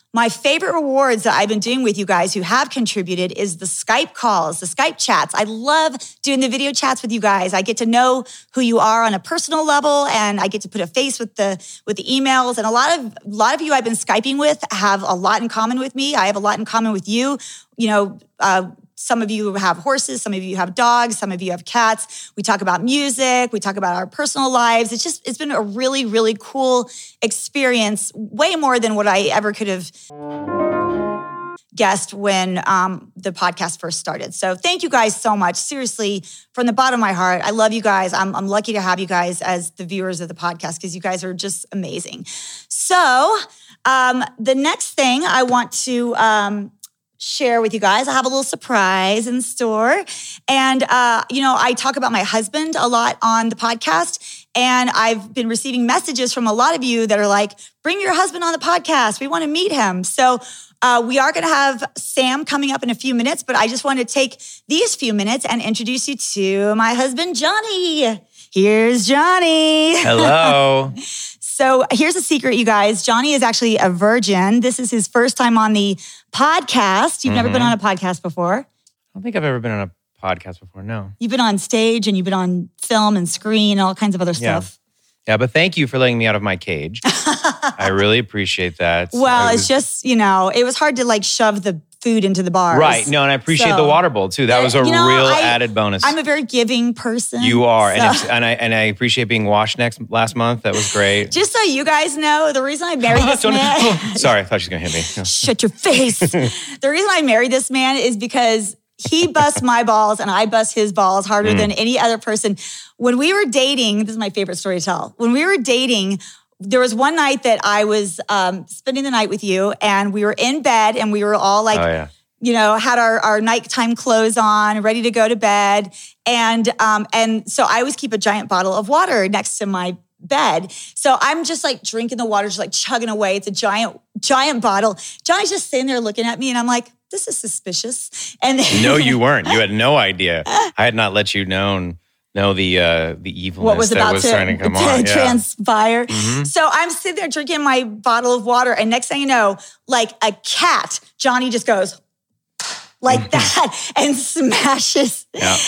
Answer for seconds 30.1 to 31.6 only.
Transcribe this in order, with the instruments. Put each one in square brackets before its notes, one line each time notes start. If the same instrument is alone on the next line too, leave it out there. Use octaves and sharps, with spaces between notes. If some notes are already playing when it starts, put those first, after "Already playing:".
Already playing: [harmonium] D3
D4
G#2
[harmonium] G3 [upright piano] F4
[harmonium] G#2 [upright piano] D#4
[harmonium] D2 [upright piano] F4
[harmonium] G#3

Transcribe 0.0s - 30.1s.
my favorite rewards that I've been doing with you guys who have contributed is the Skype calls, the Skype chats. I love doing the video chats with you guys. I get to know who you are on a personal level and I get to put a face with the with the emails and a lot of a lot of you I've been Skyping with have a lot in common with me. I have a lot in common with you. You know, uh, some of you have horses, some of you have dogs, some of you have cats. We talk about music, we talk about our personal lives. It's just, it's been a really, really cool experience, way more than what I ever could have